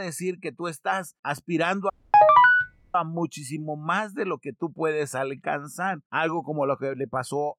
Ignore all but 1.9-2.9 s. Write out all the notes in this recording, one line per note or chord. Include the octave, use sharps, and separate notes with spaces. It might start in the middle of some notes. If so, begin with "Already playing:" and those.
G#5
D#5
D6
B5
F#6